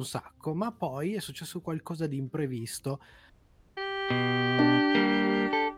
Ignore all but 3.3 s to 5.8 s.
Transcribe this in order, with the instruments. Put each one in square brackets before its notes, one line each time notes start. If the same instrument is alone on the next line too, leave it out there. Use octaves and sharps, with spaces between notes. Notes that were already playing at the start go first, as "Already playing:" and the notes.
[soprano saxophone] G4
[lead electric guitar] B2
[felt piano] D4
[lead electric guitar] G3 A#3
A4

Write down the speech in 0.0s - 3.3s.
un sacco, ma poi è successo qualcosa di imprevisto,